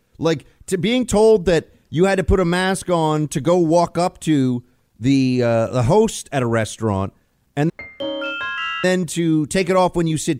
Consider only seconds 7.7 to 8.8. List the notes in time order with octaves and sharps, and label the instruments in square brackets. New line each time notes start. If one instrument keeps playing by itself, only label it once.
[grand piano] C7
[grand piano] C#4 D#4 [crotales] G7
[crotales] F6 E7 G7
[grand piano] C6 [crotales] G#6
[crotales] E6 B6 F7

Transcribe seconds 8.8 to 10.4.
then to take it off when you sit